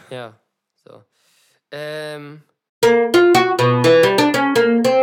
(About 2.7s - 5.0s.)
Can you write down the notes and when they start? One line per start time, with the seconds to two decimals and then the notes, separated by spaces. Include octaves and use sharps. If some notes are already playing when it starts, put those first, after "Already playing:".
2.83 A#3
3.14 F4
3.35 F#4
3.59 B2
3.84 E3
4.03 G3
4.18 D4
4.34 C#4
4.56 A#3
4.85 C4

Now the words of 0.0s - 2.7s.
Ja, so. Ähm,